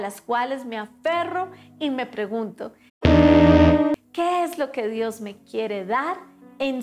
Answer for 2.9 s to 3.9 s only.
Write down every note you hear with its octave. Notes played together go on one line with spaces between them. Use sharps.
E2 D4 D#4